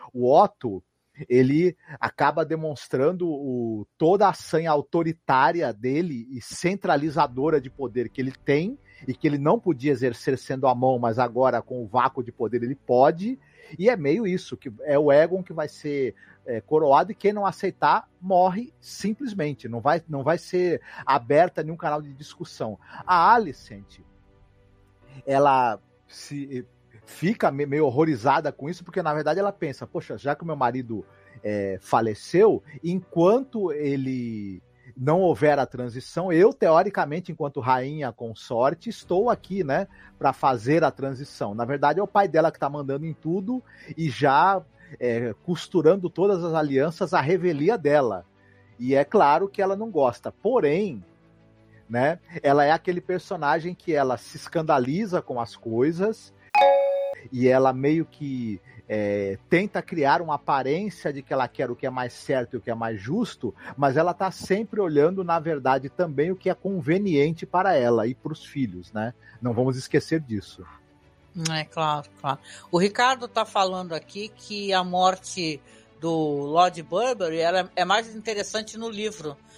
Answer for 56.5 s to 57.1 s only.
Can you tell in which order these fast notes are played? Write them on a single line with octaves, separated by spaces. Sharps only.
G#5 F#5 C#5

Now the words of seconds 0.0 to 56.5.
O Otto, ele acaba demonstrando o, toda a sanha autoritária dele e centralizadora de poder que ele tem e que ele não podia exercer sendo a mão, mas agora com o vácuo de poder ele pode. E é meio isso, que é o Egon que vai ser é, coroado e quem não aceitar morre simplesmente, não vai, não vai ser aberta nenhum canal de discussão. A Alicent, ela se fica meio horrorizada com isso, porque na verdade ela pensa, poxa, já que o meu marido é, faleceu, enquanto ele não houver a transição, eu, teoricamente, enquanto rainha consorte, estou aqui, né, para fazer a transição. Na verdade, é o pai dela que está mandando em tudo e já é, costurando todas as alianças à revelia dela. E é claro que ela não gosta. Porém, né, ela é aquele personagem que ela se escandaliza com as coisas